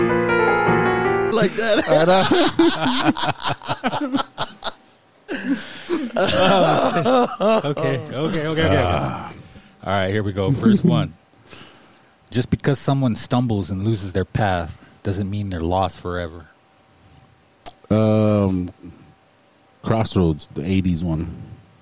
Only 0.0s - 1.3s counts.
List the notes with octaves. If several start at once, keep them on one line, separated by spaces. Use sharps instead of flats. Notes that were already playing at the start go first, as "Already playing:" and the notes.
Already playing: A#2 F3
B4
A#4
A4
G#4
A#2 F3 F#4
F#4
G4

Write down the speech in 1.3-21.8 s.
like that. Okay, okay, okay, okay. okay. All right, here we go. First one. Just because someone stumbles and loses their path doesn't mean they're lost forever. Um, Crossroads, the '80s one.